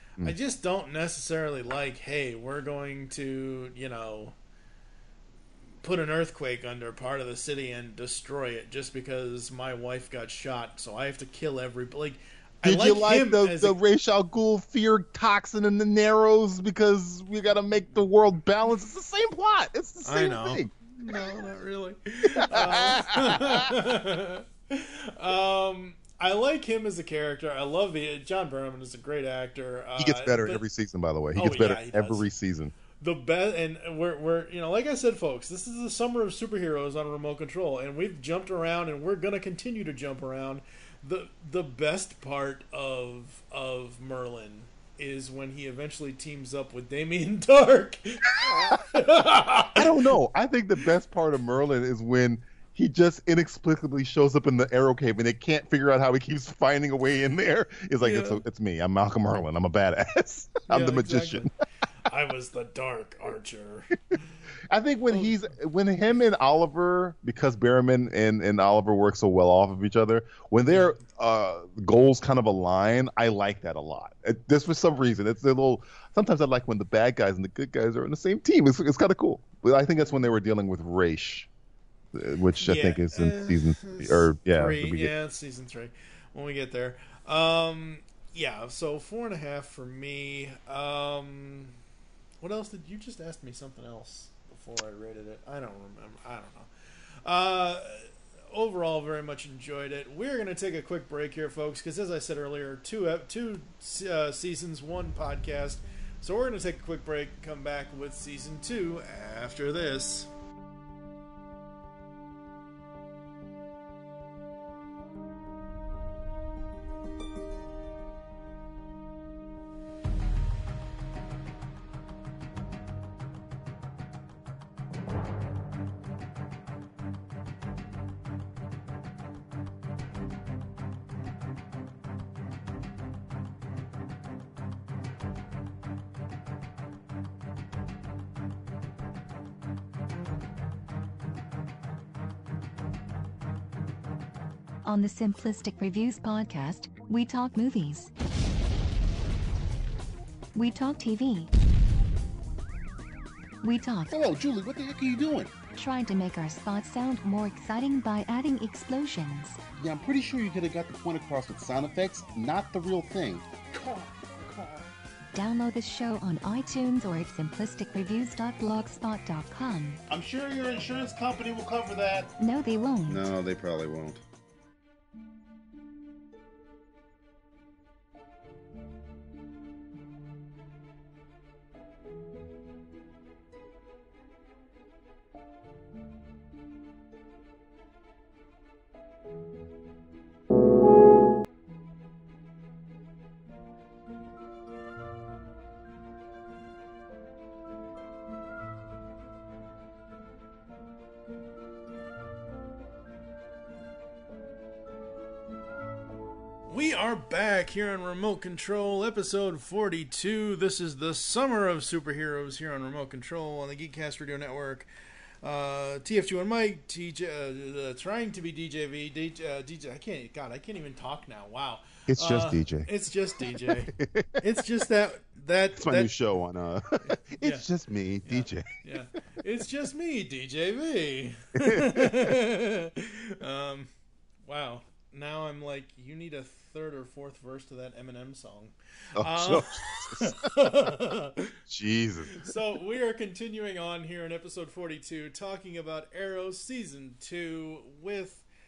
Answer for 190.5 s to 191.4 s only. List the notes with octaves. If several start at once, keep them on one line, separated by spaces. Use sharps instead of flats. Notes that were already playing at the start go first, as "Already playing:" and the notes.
Already playing: C#2 B2 A3
G#4